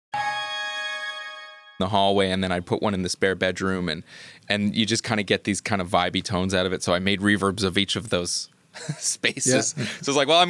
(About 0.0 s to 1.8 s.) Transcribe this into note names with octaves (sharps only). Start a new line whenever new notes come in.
D#5 G#5 C#6 G#6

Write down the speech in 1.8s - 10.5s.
the hallway and then I'd put one in the spare bedroom, and and you just kind of get these kind of vibey tones out of it. So I made reverbs of each of those spaces. Yeah. So it's like, well, I'm